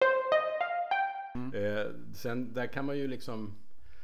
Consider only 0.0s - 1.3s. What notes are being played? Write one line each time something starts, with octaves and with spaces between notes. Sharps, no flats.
C5
D#5
F5
G5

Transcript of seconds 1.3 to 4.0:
Eh, sen där kan man ju liksom